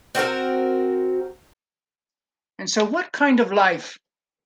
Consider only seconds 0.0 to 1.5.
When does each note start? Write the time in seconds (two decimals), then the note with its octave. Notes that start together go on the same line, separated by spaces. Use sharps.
0.15 C4 F#4 A4 A#4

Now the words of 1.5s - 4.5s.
And so, what kind of life